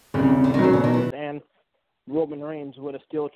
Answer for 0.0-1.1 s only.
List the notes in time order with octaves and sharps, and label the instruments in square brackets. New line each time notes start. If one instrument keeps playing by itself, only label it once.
[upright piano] C2 [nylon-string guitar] C#3
[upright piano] C2
[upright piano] C2 [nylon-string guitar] D3
[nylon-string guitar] D#3
[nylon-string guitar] C#3 [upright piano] F#3
[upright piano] B2 [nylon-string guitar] D3
[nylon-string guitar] D#3
E3